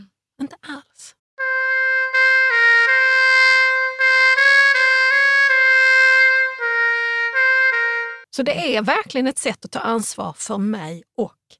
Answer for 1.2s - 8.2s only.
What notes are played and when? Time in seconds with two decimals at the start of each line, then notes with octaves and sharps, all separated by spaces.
1.40 C5
2.14 C5
2.51 A#4
2.88 C5
3.99 C5
4.37 C#5
4.75 C5
5.11 C#5
5.49 C5
6.61 A#4
7.35 C5
7.72 A#4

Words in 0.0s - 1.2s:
inte alls.